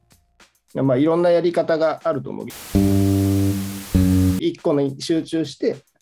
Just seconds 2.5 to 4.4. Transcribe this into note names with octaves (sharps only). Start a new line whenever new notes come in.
G2
F#2